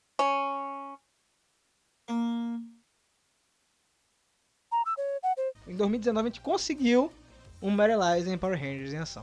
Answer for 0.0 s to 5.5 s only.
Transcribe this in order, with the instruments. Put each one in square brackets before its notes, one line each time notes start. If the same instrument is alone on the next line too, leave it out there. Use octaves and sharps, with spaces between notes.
[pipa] C#4
[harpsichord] A#3
[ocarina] A#5
E6
C#5
F#5
C5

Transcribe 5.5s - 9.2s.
Em 2019 a gente conseguiu um Battleizer em Power Rangers em ação.